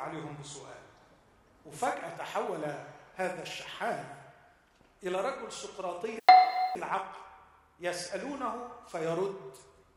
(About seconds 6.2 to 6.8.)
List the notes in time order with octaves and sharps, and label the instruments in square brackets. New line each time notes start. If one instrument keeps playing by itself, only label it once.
[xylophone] F#5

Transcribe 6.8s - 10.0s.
العقل يسألونه فيرد